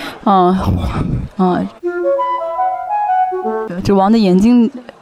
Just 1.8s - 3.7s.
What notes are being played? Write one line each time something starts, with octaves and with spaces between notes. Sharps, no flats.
F4
C#5
B5
E5
F#5
F5
G#5
F#5
F#4
A3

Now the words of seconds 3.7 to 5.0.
这王的眼睛